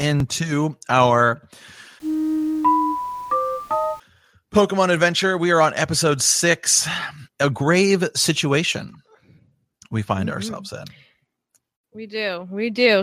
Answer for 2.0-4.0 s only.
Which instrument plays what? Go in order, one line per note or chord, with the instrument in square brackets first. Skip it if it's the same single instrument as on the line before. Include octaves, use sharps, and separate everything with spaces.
[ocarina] D#4
[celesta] B5
[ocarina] C5 [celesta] D6
[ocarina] D#5 [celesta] A5 D#6